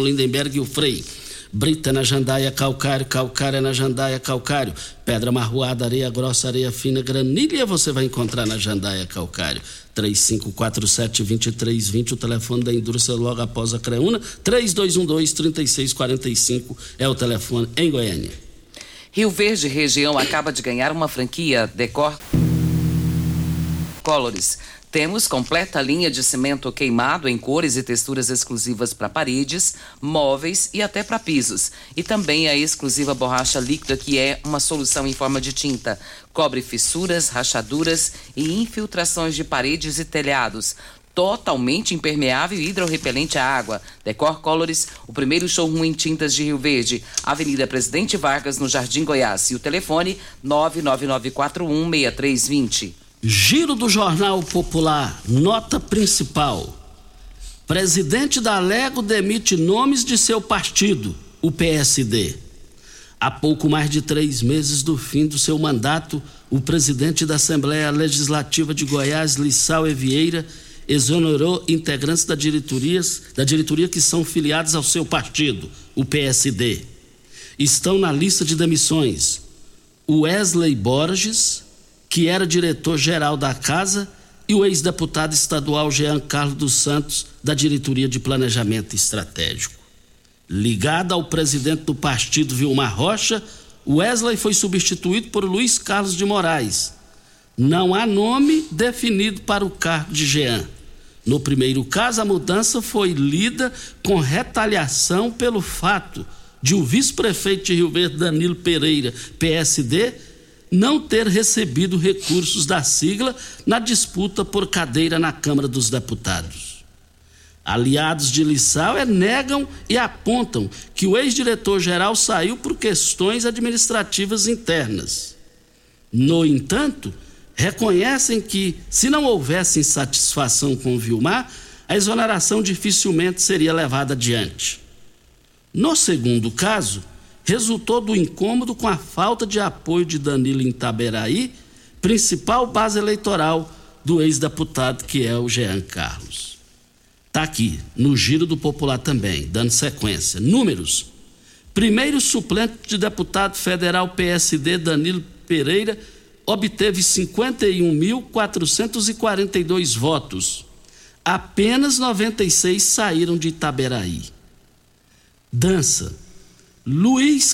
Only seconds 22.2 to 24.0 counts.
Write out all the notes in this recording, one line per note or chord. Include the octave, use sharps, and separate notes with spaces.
E2 B2 D#3